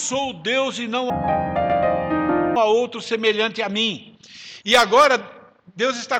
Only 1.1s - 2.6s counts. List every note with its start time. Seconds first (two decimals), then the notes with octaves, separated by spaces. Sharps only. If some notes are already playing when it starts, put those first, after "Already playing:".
Already playing: F1 D#2 D3 G3 C4 D#5 F5 G#5
1.24 G#5
1.28 D#5 G5
1.56 D5 F5
1.70 D5 F5
1.83 C5 D#5
2.10 D#4
2.29 D4 F4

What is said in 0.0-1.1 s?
sou Deus e não